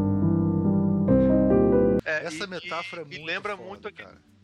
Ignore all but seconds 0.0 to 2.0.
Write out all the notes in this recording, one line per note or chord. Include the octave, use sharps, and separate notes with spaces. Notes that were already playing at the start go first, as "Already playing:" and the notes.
Already playing: G#1 G2
E3
G3
C2 C4
D#4
A#2 G4
B4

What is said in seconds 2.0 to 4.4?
É, Essa e- metáfora e- é e muito lembra foda, muito aquele- cara.